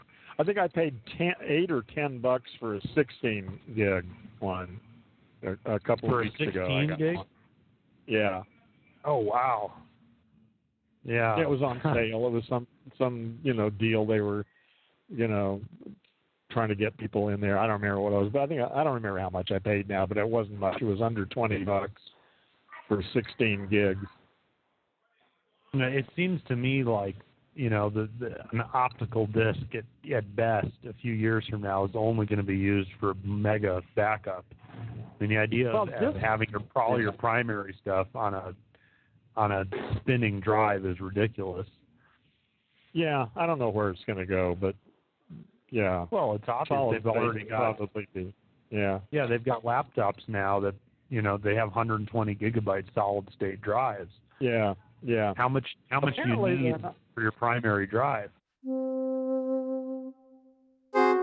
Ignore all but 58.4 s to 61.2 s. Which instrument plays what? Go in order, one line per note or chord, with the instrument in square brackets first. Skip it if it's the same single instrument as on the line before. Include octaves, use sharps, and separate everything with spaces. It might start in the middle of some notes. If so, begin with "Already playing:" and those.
[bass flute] C4
[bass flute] C4 [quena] F#4 [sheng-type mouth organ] G#4 C5